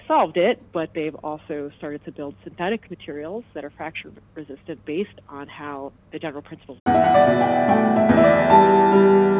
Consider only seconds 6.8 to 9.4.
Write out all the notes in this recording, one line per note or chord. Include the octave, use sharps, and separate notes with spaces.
E2 F#5
E5
F#5
D5
B2
G5
A3 G5
E5
E2
E5
D5
G3 A5
G3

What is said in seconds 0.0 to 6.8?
solved it, but they've also started to build synthetic materials that are fracture resistant based on how the general principles